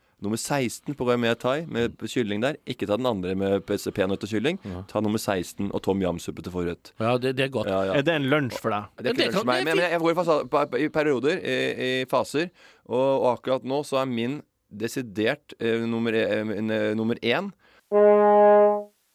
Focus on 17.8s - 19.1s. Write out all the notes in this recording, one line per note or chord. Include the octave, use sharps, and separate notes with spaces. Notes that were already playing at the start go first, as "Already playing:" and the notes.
G#3